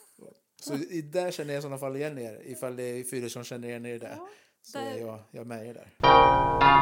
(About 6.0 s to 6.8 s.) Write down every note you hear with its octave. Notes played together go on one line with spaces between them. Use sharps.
A#1 C#3 A#4 G5
C#3 F4 F5 A5